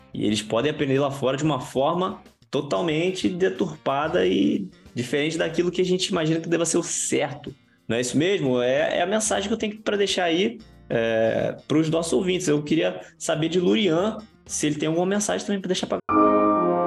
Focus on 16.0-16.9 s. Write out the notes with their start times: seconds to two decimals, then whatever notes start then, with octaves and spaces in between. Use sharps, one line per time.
16.09 G#3 C4 D#4 D6
16.55 F3